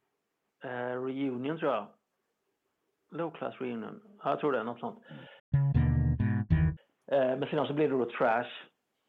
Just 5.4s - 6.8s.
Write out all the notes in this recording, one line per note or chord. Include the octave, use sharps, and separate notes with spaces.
C#3
D#2 B2 D3 A#3
G#2 B2
F#1 D#2 D#3 E3